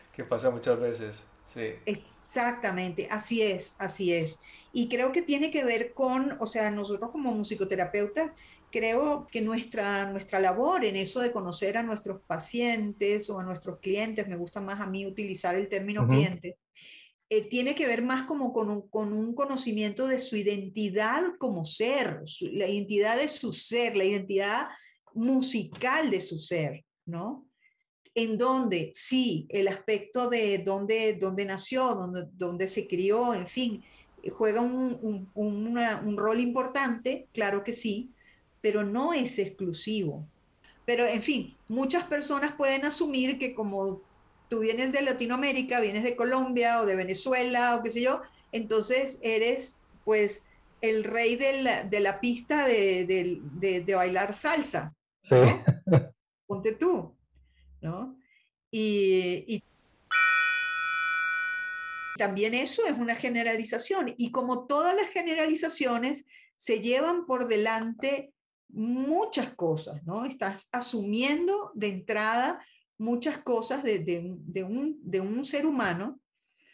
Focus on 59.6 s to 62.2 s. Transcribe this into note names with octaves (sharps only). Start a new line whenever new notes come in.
E6 F#6 A#6 D7 D#7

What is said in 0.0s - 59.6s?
que pasa muchas veces. Sí. Exactamente, así es, así es. Y creo que tiene que ver con, o sea, nosotros como musicoterapeutas, creo que nuestra, nuestra labor en eso de conocer a nuestros pacientes o a nuestros clientes, me gusta más a mí utilizar el término cliente, eh, tiene que ver más como con un, con un, conocimiento de su identidad como ser, la identidad de su ser, la identidad musical de su ser, ¿no? En donde sí, el aspecto de dónde, dónde nació, dónde, dónde se crió, en fin, juega un, un, rol importante, claro que sí, pero no es exclusivo. Pero, en fin, muchas personas pueden asumir que como tú vienes de Latinoamérica, vienes de Colombia o de Venezuela o qué sé yo, entonces eres pues el rey de la, de la pista de, de, de, bailar salsa. Sí. Ponte tú. ¿No? Y,